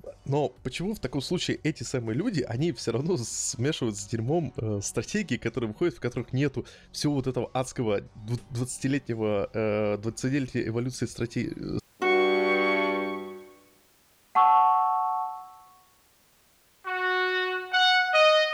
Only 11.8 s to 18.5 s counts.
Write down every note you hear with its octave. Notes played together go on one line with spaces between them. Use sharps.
G2 F#4 C#6
F#5 A5 C#6 E6
F#4
F#5
D#5